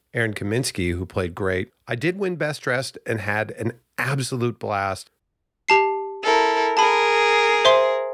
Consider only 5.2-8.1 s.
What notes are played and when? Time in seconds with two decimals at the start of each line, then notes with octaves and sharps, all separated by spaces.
5.69 G4 A5 C7
6.23 E4 A4 A#4
6.77 G#4 A#4 A5 B5
7.65 C5 E5 C6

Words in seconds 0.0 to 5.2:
Aaron Kaminsky, who played great, I did win Best Dressed and had an absolute blast